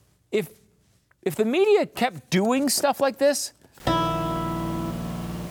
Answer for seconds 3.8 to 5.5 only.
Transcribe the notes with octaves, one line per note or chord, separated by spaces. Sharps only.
A#1 D#3 E4